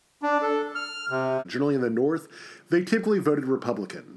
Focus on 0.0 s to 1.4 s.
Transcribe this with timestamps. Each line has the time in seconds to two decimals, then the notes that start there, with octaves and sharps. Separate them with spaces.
0.22 D4
0.42 A4
0.75 F6
1.10 C3